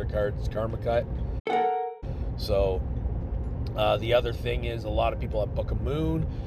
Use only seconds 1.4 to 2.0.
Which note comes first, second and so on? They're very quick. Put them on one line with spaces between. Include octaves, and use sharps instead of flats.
A4 F#5 A#4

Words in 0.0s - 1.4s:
cards is Karma Cut.